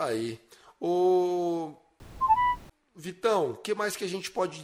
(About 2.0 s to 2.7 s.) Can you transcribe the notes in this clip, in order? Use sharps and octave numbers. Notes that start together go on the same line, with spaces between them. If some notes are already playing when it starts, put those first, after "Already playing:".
C6
A5
B5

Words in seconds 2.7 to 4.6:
Vitão, o que mais que a gente pode